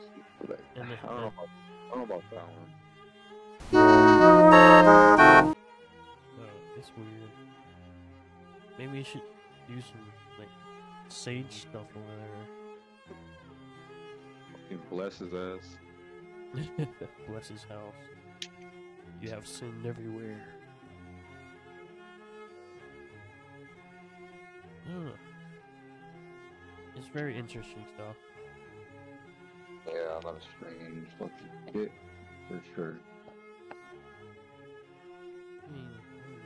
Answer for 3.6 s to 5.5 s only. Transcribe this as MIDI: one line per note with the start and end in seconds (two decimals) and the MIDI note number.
3.72 4.16 45
3.72 5.50 63
3.72 4.40 66
4.19 5.05 53
4.19 5.05 75
4.52 4.80 69
4.52 5.12 72
4.52 4.80 73
4.52 4.80 82
4.86 5.15 56
5.18 5.44 48
5.18 5.44 51
5.18 5.44 53
5.18 5.39 57
5.18 5.39 66
5.18 5.39 79